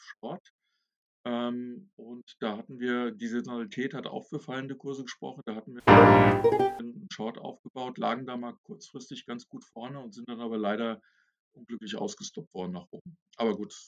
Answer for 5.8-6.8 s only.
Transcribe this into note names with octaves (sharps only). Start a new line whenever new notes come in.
A#1 G#2 G3 A#3 D4 G#4
A#4
G4
A#4
G#4
G4